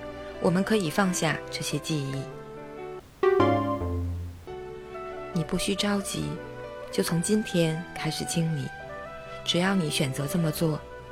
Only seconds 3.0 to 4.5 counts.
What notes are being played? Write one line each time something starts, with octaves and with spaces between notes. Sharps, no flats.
F#4 G4
G#2 C#4 F4 D5 F5 C6
F2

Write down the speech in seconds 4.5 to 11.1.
你不需着急，就从今天开始清理。只要你选择这么做，